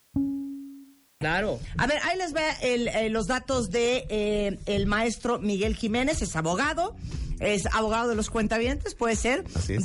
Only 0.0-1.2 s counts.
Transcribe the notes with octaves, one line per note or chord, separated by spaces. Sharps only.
C#4